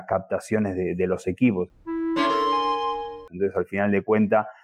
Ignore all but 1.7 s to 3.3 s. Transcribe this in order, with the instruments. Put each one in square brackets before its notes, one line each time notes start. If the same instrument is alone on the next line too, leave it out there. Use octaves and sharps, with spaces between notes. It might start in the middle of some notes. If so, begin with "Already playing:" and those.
[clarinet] E4
[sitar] A3 C#4 D4 [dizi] C6
[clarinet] A4 [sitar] A#4
[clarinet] G#5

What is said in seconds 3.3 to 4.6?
Entonces, al final de cuentas,